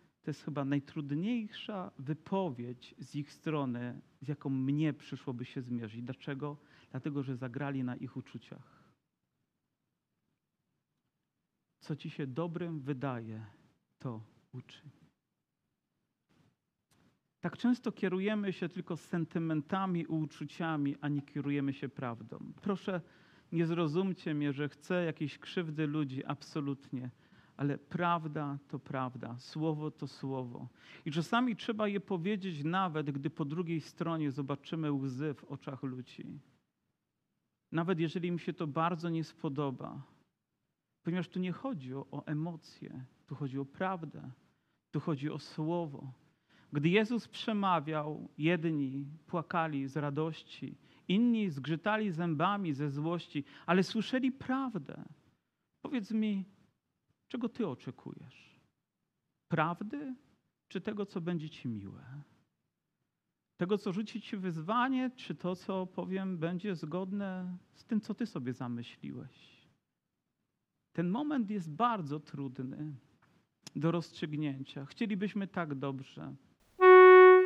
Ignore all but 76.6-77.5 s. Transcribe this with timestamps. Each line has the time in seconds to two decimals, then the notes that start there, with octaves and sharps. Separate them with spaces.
76.81 F#4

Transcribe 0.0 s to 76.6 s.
to jest chyba najtrudniejsza wypowiedź z ich strony, z jaką mnie przyszłoby się zmierzyć. Dlaczego? Dlatego, że zagrali na ich uczuciach. Co ci się dobrym wydaje, to uczyń. Tak często kierujemy się tylko sentymentami uczuciami, a nie kierujemy się prawdą. Proszę, nie zrozumcie mnie, że chcę jakiejś krzywdy ludzi, absolutnie. Ale prawda to prawda, słowo to słowo. I czasami trzeba je powiedzieć, nawet gdy po drugiej stronie zobaczymy łzy w oczach ludzi. Nawet jeżeli im się to bardzo nie spodoba. Ponieważ tu nie chodzi o, o emocje, tu chodzi o prawdę, tu chodzi o słowo. Gdy Jezus przemawiał, jedni płakali z radości, inni zgrzytali zębami ze złości, ale słyszeli prawdę. Powiedz mi, czego Ty oczekujesz? Prawdy czy tego, co będzie Ci miłe? Tego, co rzuci Ci wyzwanie, czy to, co powiem, będzie zgodne z tym, co Ty sobie zamyśliłeś? Ten moment jest bardzo trudny do rozstrzygnięcia. Chcielibyśmy tak dobrze